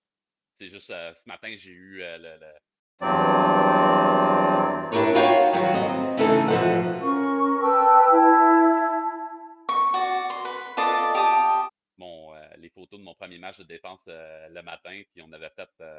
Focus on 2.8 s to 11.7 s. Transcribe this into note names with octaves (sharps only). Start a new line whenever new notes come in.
E2 G2 F#3 C4 D5
D4 E4 G4 A#4 B4 C#5
D#4 F4 F#4 C#5 F5 G5
D#3 F#3 G3 F#4 B4 F5
C4 D#5
C#3 E3 A3 D#4 E4 A4
B2 E3 F3 A3 C5 F#5
C#4 A#4 C#6
B4 G5 A5 E6
E4 A5
C#6
F#4 D5
C6
B4
F4 A4 D5 D#5
G4 A5 D#6